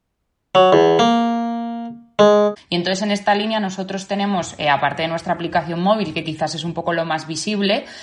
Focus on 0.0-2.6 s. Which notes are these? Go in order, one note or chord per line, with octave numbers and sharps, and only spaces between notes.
F#3
E2
A#3
G#3